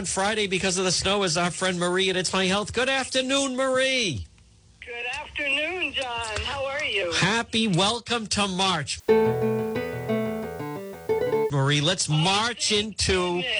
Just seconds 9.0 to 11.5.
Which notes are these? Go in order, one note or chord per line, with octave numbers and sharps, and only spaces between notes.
E2 A3 A4
B2
A3
E2
E2 B3 B4
B2
A3
E2
E2
D3
G3
E2
E2 A4
B4
D3
A3 A4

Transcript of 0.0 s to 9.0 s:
Friday because of the snow, is our friend Marie, and it's my health. Good afternoon, Marie. Good afternoon, John. How are you? Happy welcome to March,